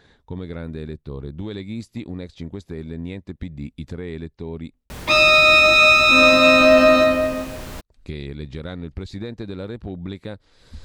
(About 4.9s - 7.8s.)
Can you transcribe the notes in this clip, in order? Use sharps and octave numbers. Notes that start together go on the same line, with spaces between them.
D#5 D#6 E6
C4 D#5